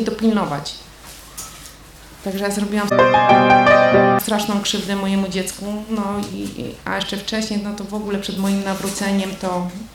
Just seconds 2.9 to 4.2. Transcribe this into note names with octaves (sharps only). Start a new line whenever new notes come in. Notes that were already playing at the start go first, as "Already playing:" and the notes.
Already playing: B2 G3 D5 D#5
C5
G#5
B2 G3 G5
G5
D5
D#5
B2 G3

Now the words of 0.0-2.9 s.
dopilnować. Także ja zrobiłam